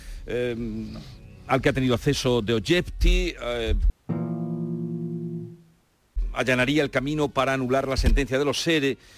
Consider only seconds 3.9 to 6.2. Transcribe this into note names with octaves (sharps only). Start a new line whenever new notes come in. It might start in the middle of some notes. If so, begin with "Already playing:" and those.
A#2 E3 F3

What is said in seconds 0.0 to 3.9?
eh, al que ha tenido acceso de Ojepti eh,